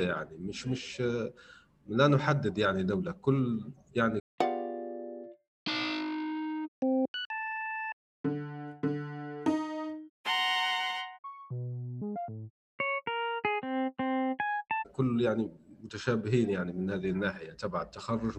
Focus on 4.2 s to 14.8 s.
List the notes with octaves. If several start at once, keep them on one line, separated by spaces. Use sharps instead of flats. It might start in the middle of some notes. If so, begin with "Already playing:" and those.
B3 F4 G4 G#4 D5 F5 F#5
D#4 A5
C4
F#6
A5
D3
D3
D#4
F#5 A#5 C6
C#6
B2
G#3
F5
A2
C#5
A#4
G#4
C4
C4
G#5
A5